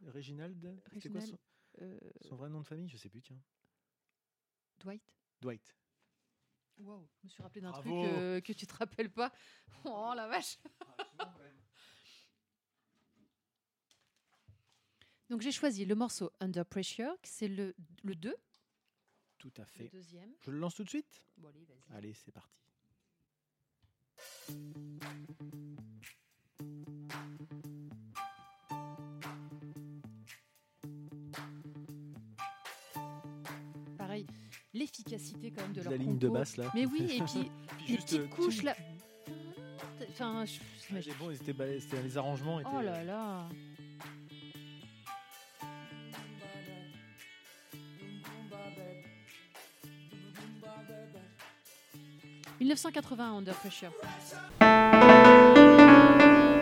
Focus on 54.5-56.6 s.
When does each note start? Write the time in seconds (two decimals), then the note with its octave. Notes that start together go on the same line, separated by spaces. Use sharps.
54.61 A3
54.93 A3
55.01 B3
55.09 A3
55.24 B3
55.56 D4
55.78 D4
55.88 C#4
56.20 D4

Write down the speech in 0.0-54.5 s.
Réginald? C'était quoi son, Euh, son vrai nom de famille? Je sais plus, tiens. Dwight. Dwight. Waouh, je me suis rappelé d'un truc euh, que tu te rappelles pas. Oh la vache. Donc j'ai choisi le morceau Under Pressure, qui c'est le, le 2, Tout à le fait. deuxième. Je le lance tout de suite? Bon, allez, c'est parti. Pareil, l'efficacité quand même de leur la ligne de basse là. Mais oui, et puis Puis les petites euh, couches là. Enfin, je- Ah, bon, c'était- les arrangements étaient. oh là là. 1981, Under Pressure,